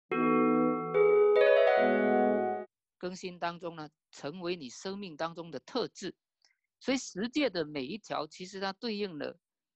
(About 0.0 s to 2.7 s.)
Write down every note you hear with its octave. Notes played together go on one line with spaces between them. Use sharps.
E3 B3 D#4 F#4 A4
G#4 B4
B4 D#5
C#5
B4 D#5
C#5 E5
D#5 F#5
A2 G#3 B3 F#4